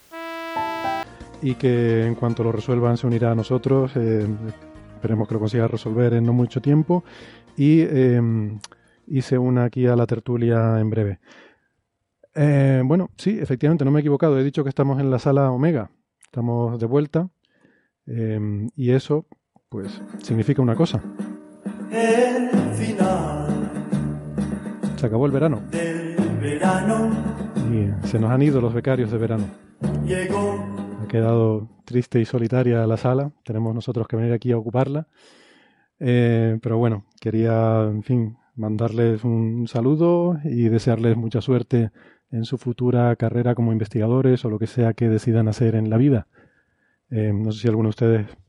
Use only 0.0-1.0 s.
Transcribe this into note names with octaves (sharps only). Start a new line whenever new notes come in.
E4
A5
G5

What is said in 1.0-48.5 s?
y que en cuanto lo resuelvan se unirá a nosotros. eh, esperemos que lo consiga resolver en no mucho tiempo y, eh, y se una aquí a la tertulia en breve. Eh, bueno, sí, efectivamente, no me he equivocado. He dicho que estamos en la sala Omega. Estamos de vuelta. Y eso, pues, significa una cosa. El final. Se acabó el verano. verano. Y se nos han ido los becarios de verano. Llegó. Quedado triste y solitaria la sala. Tenemos nosotros que venir aquí a ocuparla. Eh, pero bueno, quería, en fin, mandarles un saludo y desearles mucha suerte en su futura carrera como investigadores o lo que sea que decidan hacer en la vida. Eh, no sé si alguno de ustedes